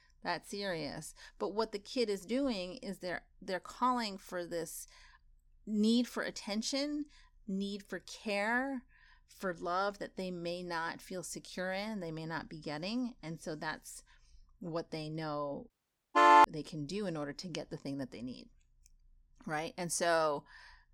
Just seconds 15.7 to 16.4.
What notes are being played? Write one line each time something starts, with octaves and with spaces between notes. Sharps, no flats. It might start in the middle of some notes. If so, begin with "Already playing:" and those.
D4 F4 A4